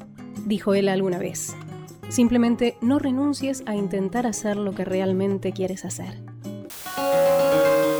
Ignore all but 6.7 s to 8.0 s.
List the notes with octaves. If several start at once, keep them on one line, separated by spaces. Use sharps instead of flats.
F#4
C#4
E2
C4
C#4
D#3
C5
D#4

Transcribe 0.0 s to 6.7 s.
Dijo él alguna vez, Simplemente no renuncies a intentar hacer lo que realmente quieres hacer.